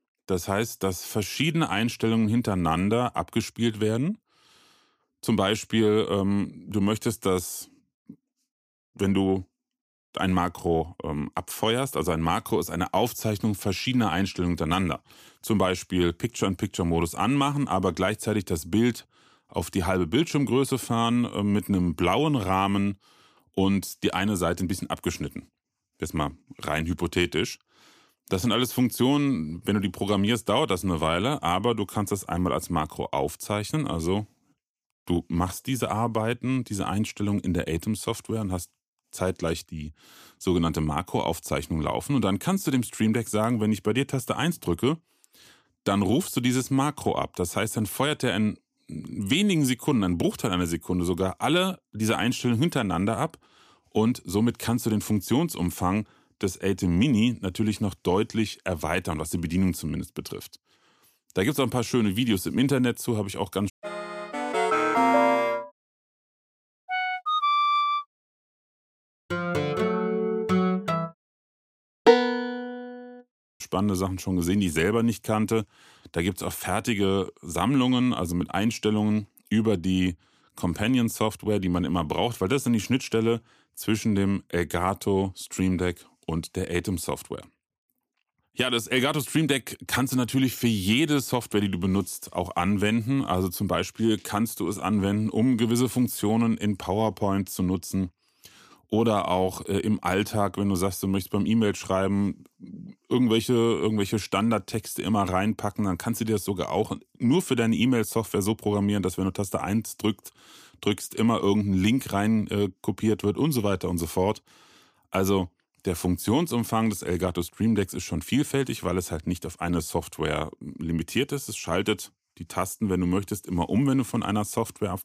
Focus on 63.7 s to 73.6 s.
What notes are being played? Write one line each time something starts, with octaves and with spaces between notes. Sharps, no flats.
F3 G#3 D#5
D3 B3
F#3 A4 F5
A#2 D#3 D#4 E6
C3 A#3 C4 F4 F5 A#5
D5 B5
F#5
D#6
D6
F3
D3
F#3 A3
F#3
E3 E5
B3 A#4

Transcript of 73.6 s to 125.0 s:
spannende Sachen schon gesehen, die ich selber nicht kannte. Da gibt es auch fertige Sammlungen, also mit Einstellungen über die Companion Software, die man immer braucht, weil das ist die Schnittstelle zwischen dem Elgato Stream Deck und der Atom Software. Ja, das Elgato Stream Deck kannst du natürlich für jede Software, die du benutzt, auch anwenden. Also zum Beispiel kannst du es anwenden, um gewisse Funktionen in PowerPoint zu nutzen oder auch äh, im Alltag, wenn du sagst, du möchtest beim E-Mail schreiben, irgendwelche, irgendwelche Standardtexte immer reinpacken, dann kannst du dir das sogar auch nur für deine E-Mail-Software so programmieren, dass wenn du Taste 1 drückst, drückst, immer irgendein Link rein äh, kopiert wird und so weiter und so fort. Also der Funktionsumfang des Elgato Stream Decks ist schon vielfältig, weil es halt nicht auf eine Software limitiert ist. Es schaltet die Tasten, wenn du möchtest, immer um, wenn du von einer Software auf